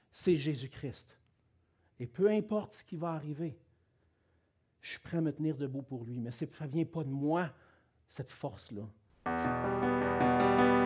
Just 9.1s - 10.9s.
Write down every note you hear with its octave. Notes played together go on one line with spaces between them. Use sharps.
E2
B2
G3
B3
E2
B2
G3
B3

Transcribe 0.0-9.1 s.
c'est Jésus-Christ. Et peu importe ce qui va arriver, je suis prêt à me tenir debout pour lui. Mais ça ne vient pas de moi, cette force-là.